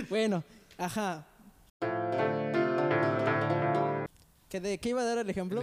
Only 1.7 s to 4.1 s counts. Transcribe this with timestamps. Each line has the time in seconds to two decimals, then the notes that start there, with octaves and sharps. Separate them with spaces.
1.82 A2 F3
2.12 C3
2.18 D3 A3
2.54 C3 F4
2.78 D3
2.91 A2
3.03 C3
3.19 C3
3.26 A2 D3
3.41 D3
3.50 F3
3.62 A2
3.75 G3